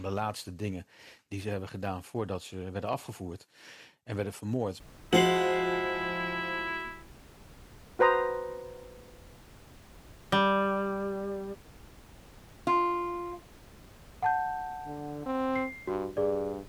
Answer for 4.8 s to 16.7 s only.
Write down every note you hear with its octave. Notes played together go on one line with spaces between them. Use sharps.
F3 G#3 E4 F#4 F#5 C7 F#7
F#4 B4 C5 A#5 D#6
G3
F4
F#5 A5 G6
D3
C4
C7
G2 F#4
G2 G#4 D5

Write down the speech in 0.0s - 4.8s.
de laatste dingen die ze hebben gedaan voordat ze werden afgevoerd en werden vermoord.